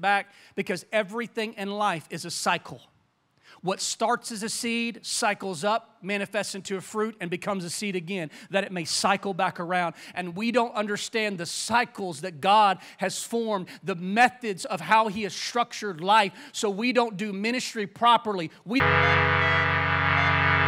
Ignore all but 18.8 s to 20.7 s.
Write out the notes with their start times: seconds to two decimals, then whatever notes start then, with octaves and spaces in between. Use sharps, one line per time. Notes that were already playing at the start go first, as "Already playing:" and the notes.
Already playing: F#2 C#3 E3
19.02 F5
19.40 E5
20.16 F5